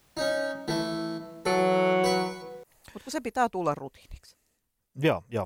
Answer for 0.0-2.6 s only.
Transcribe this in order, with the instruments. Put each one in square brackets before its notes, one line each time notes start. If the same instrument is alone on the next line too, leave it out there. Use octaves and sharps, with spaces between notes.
[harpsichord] C#4 D#4
E3 A3
[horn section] E3 F#3 [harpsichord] A4
[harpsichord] B4 C#6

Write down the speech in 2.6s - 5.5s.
Mutta se pitää tulla rutiiniksi. Joo, joo.